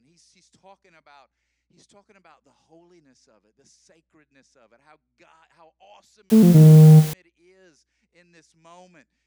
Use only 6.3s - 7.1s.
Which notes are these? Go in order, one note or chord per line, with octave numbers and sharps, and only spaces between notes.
A3
F3
D#3